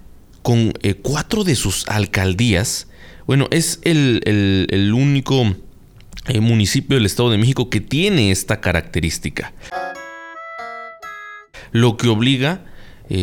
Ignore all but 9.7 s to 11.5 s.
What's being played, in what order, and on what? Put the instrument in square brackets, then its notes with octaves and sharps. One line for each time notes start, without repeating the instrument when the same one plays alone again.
[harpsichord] F3 F#3 C#4 [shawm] G#5
[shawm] E4 [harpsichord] C#5
[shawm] E5
[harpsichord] A#3
[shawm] G#4 [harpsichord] E5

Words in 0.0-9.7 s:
con cuatro de sus alcaldías, bueno, es el, el único municipio del Estado de México que tiene esta característica,